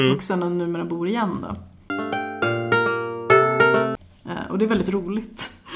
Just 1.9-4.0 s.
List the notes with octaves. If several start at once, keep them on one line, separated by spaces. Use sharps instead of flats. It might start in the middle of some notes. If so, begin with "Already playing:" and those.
Already playing: G2 F5
A3
G5
A#2 F5
A#4
A#3
C3 A4
A#4
A3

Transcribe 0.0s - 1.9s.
uppvuxen och numera bor igen då.